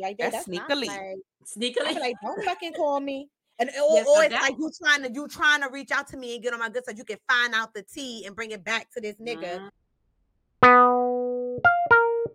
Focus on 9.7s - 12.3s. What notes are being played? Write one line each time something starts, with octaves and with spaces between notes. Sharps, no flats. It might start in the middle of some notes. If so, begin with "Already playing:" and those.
B3
F5
A#4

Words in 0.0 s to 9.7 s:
Like that, that's that's, not sneakily. like, Sneakily. like, don't fucking call me. And or, Yeah, so or it's like you trying to you trying to reach out to me and get on my good side. You can find out the tea and bring it back to this nigga.